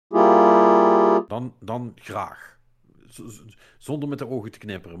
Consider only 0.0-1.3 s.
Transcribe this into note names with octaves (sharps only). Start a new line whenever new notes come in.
G3 A#3 E4 F4 G4 G#4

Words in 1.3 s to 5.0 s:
Dan, dan graag. zonder met de ogen te knipperen.